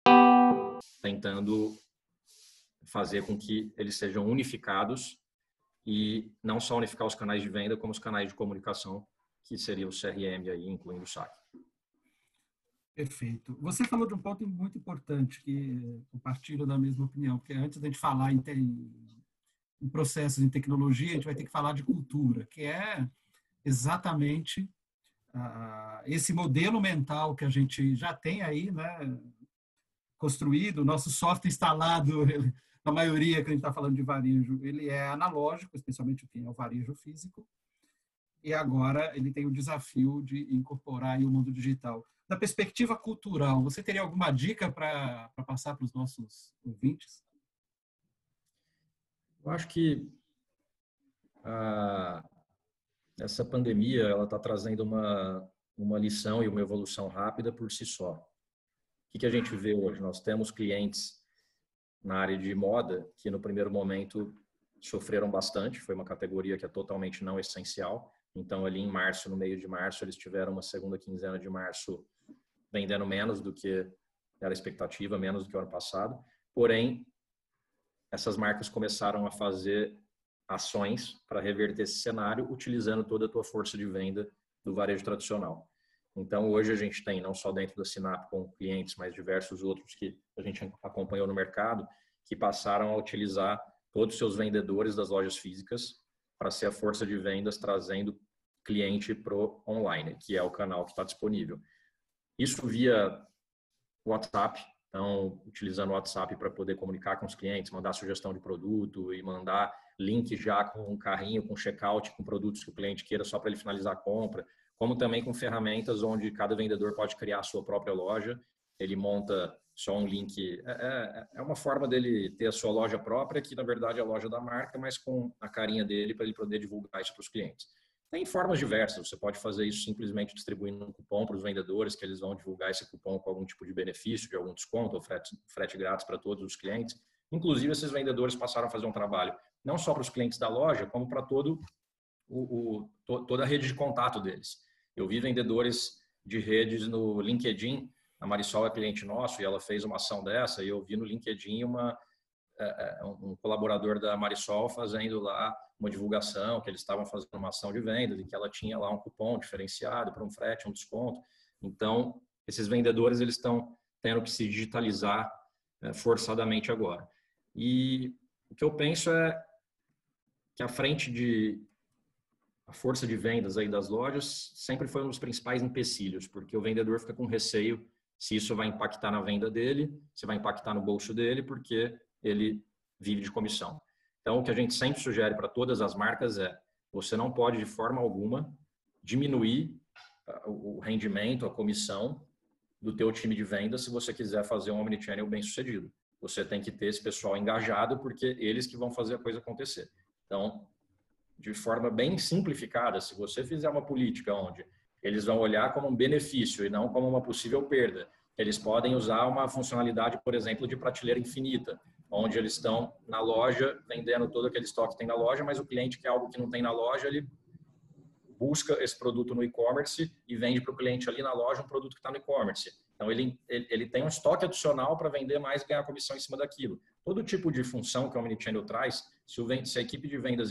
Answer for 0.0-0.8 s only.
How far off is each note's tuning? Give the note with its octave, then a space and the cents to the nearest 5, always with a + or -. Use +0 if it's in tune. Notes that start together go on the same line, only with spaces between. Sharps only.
B3 +0 G4 +0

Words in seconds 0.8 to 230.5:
tentando fazer com que eles sejam unificados e não só unificar os canais de venda, como os canais de comunicação, que seria o CRM aí, incluindo o SAC. Perfeito. Você falou de um ponto muito importante, que compartilho da mesma opinião, porque antes da gente falar em, em processos em tecnologia, a gente vai ter que falar de cultura, que é exatamente uh, esse modelo mental que a gente já tem aí, né, construído, nosso software instalado, a maioria que a gente está falando de varejo, ele é analógico, especialmente o que é o varejo físico, e agora ele tem o desafio de incorporar o mundo digital. Da perspectiva cultural, você teria alguma dica para passar para os nossos ouvintes? Eu acho que a, essa pandemia ela está trazendo uma, uma lição e uma evolução rápida por si só. O que, que a gente vê hoje? Nós temos clientes na área de moda que no primeiro momento sofreram bastante, foi uma categoria que é totalmente não essencial. Então ali em março, no meio de março, eles tiveram uma segunda quinzena de março vendendo menos do que era a expectativa, menos do que o ano passado. Porém, essas marcas começaram a fazer ações para reverter esse cenário, utilizando toda a tua força de venda do varejo tradicional. Então, hoje a gente tem, não só dentro da Sinap com clientes, mas diversos outros que a gente acompanhou no mercado, que passaram a utilizar todos os seus vendedores das lojas físicas para ser a força de vendas trazendo cliente pro online, que é o canal que está disponível. Isso via WhatsApp, então, utilizando o WhatsApp para poder comunicar com os clientes, mandar sugestão de produto e mandar link já com um carrinho, com checkout, com produtos que o cliente queira só para ele finalizar a compra, como também com ferramentas onde cada vendedor pode criar a sua própria loja. Ele monta só um link. É, é, é uma forma dele ter a sua loja própria, que na verdade é a loja da marca, mas com a carinha dele para ele poder divulgar isso para os clientes. Tem formas diversas, você pode fazer isso simplesmente distribuindo um cupom para os vendedores, que eles vão divulgar esse cupom com algum tipo de benefício, de algum desconto, ou frete, frete grátis para todos os clientes. Inclusive, esses vendedores passaram a fazer um trabalho não só para os clientes da loja, como para todo o, o, toda a rede de contato deles. Eu vi vendedores de redes no LinkedIn, a Marisol é cliente nosso e ela fez uma ação dessa, e eu vi no LinkedIn uma, um colaborador da Marisol fazendo lá uma divulgação, que eles estavam fazendo uma ação de venda, e que ela tinha lá um cupom diferenciado para um frete, um desconto. Então, esses vendedores eles estão tendo que se digitalizar é, forçadamente agora. E o que eu penso é que a frente de a força de vendas aí das lojas sempre foi um dos principais empecilhos, porque o vendedor fica com receio se isso vai impactar na venda dele, se vai impactar no bolso dele, porque ele vive de comissão. Então, o que a gente sempre sugere para todas as marcas é: você não pode de forma alguma diminuir ah, o rendimento, a comissão do teu time de venda se você quiser fazer um omnichannel bem sucedido. Você tem que ter esse pessoal engajado porque eles que vão fazer a coisa acontecer. Então, de forma bem simplificada, se você fizer uma política onde eles vão olhar como um benefício e não como uma possível perda, eles podem usar uma funcionalidade, por exemplo, de prateleira infinita, onde eles estão na loja vendendo todo aquele estoque que tem na loja, mas o cliente quer algo que não tem na loja, ele busca esse produto no e-commerce e vende para o cliente ali na loja um produto que está no e-commerce. Então, ele, ele, ele, tem um estoque adicional para vender mais e ganhar comissão em cima daquilo. Todo tipo de função que o Omnichannel traz, se, o, se a equipe de vendas